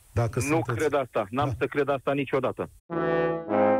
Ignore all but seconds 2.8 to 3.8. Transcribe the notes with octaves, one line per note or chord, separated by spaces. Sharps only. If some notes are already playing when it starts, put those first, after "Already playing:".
D2 E3
G#2 C4 E4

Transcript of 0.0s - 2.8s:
Dacă nu sunteți... cred asta. N-am da. să cred asta niciodată.